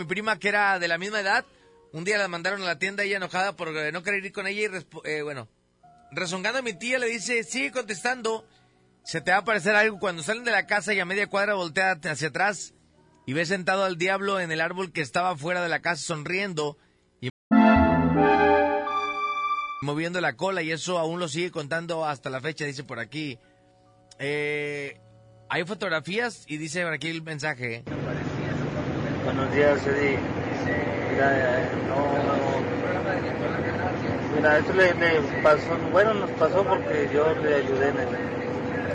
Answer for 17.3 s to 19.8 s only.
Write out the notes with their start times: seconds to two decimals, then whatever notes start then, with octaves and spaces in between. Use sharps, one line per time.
17.51 A3 C4 E4 E5 F5 A5
17.76 E2
18.14 D4 G#4 G5 G#5
18.87 D6